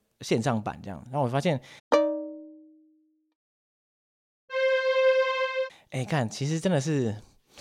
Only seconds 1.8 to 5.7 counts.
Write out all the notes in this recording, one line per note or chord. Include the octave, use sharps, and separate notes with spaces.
D#4 D5
C5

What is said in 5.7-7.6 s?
哎，看，其实真的是，